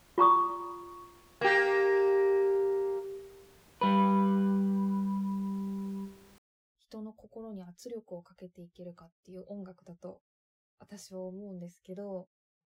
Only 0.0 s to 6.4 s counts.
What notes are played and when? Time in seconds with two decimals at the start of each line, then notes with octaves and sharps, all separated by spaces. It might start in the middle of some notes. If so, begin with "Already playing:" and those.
0.18 F4 A#5 C#6 D#6
1.41 A#3 G4
3.81 G3 B4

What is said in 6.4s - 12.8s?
人の心に圧力をかけていけるかっていう音楽だと私は思うんですけど、